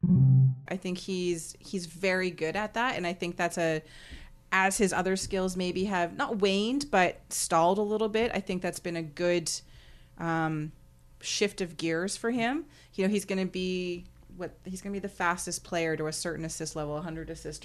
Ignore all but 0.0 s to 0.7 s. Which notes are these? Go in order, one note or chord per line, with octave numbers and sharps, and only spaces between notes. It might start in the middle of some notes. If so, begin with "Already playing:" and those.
F3
F#3
C3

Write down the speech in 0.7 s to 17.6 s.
I think he's he's very good at that and I think that's a as his other skills maybe have not waned but stalled a little bit. I think that's been a good um, shift of gears for him. You know, he's going to be what he's going to be the fastest player to a certain assist level, 100 assists